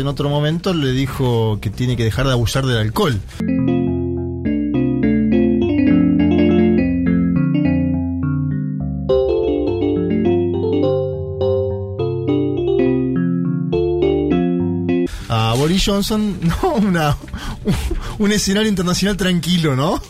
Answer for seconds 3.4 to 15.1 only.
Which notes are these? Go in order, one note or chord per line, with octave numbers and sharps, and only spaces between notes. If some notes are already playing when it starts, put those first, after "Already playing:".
Already playing: F2 F3 A3
C4
C3
C4 F4
F2
F2
C2 A3 D4
C3 C4 F4
D2 A3 D4
D2 C4 F4
G2 F4
D4
C4
F3 A3 D4
F2 A3 D4
F4
A3 D4
F3 F4
A3 D4
C2 C4
F3 A3
D3 C4
D4
F2 C4
F2
D3
G3
D2
C2 G4 C5
F4 A4
C2
F4
D4 G4
G2 F4 A4
D4 G4
F3
A3 D4
G2 C4 F4
G2 G4
A4
D4 G4
D3 G4 C5
F2
G2 G4 C5
G2
C3 F4 A4
C3 D4 G4
C2 F4
G4
C4 F4
C3
F3
D3
D2 F4 A4
D2 D4 G4
F3 C4 F4
G2
C4 F4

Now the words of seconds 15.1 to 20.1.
A Boris Johnson, no, una, un, un escenario internacional tranquilo, ¿no?